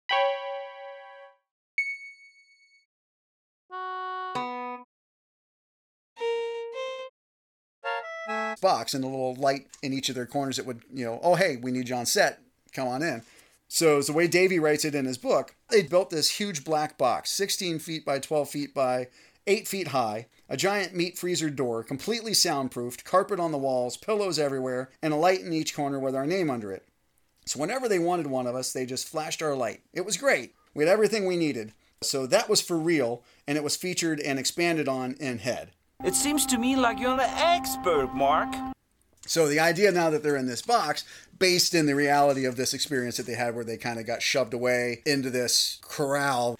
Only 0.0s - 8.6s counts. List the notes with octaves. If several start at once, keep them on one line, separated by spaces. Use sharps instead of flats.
C#5 G5 B5
C#7
F#4
B3
A#4
C5
A#4 C#5 F5 A5
E5
A3 E5 G#5 E6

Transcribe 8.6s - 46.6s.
box and a little light in each of their corners that would you know oh hey we need you on set. Come on in. So it's the way Davy writes it in his book. They built this huge black box, 16 feet by 12 feet by 8 feet high, a giant meat freezer door, completely soundproofed, carpet on the walls, pillows everywhere, and a light in each corner with our name under it. So whenever they wanted one of us, they just flashed our light. It was great. We had everything we needed. So that was for real, and it was featured and expanded on in Head. It seems to me like you're an expert, Mark. So the idea now that they're in this box, based in the reality of this experience that they had where they kind of got shoved away into this corral